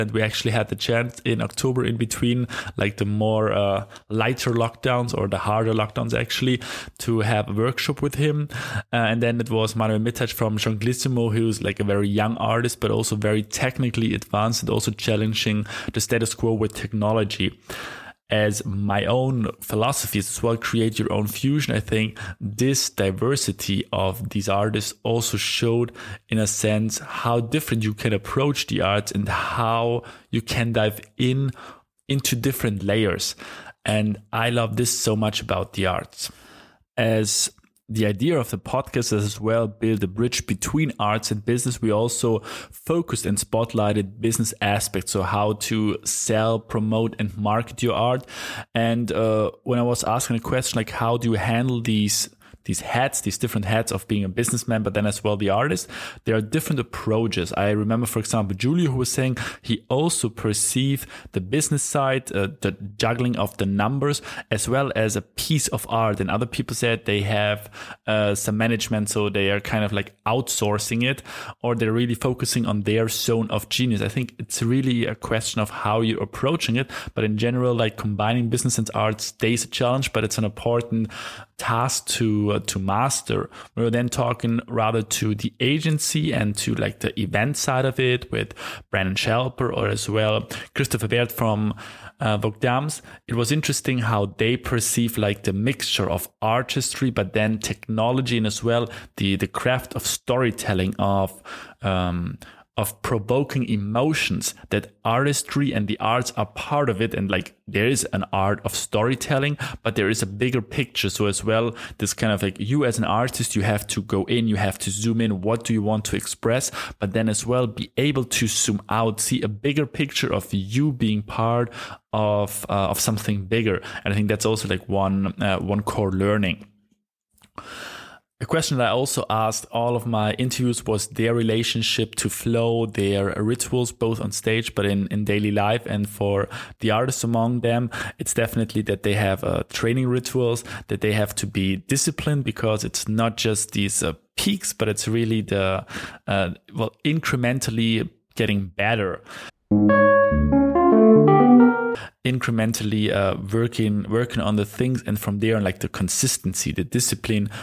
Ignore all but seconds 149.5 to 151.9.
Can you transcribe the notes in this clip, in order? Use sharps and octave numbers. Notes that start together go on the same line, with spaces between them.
G#2
C#5
D2
C#4
F4
A3
D3
G4
B3
A#4